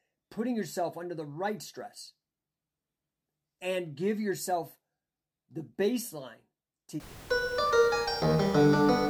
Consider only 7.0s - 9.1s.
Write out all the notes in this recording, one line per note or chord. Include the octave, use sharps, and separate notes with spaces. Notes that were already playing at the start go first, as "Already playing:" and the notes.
B4
D5
A#4
G#5
G5
D#2
G3
D3
D4
B3